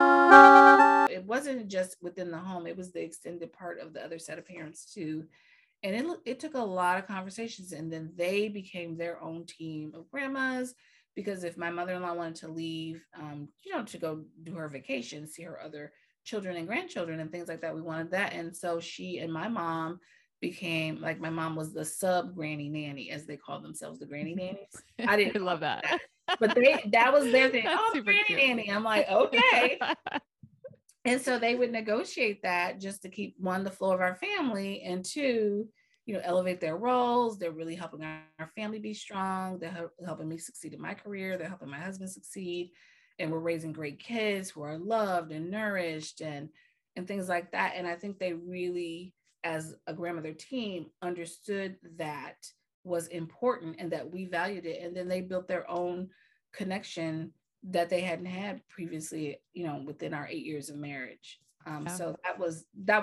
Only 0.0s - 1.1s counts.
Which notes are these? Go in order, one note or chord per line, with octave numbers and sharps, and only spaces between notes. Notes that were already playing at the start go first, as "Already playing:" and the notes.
Already playing: C#4 F4
C#4 G4 G5
G5
G5
G5
C#4 A5
G4